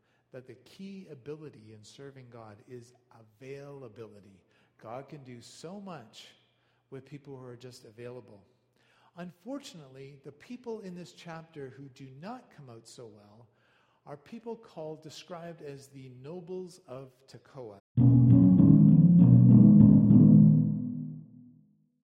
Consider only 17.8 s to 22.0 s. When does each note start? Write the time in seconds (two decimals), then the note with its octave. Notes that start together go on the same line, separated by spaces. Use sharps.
17.97 B2 A#3 C#4
18.28 A#2 F#3 C#4
18.58 D#3 G#3 C#4
18.88 F3 B3
19.19 B2 F#3 A#3 C#4
19.49 D#3 G#3 B3
19.80 A#2 G#3 C#4
20.10 D#3 G#3 B3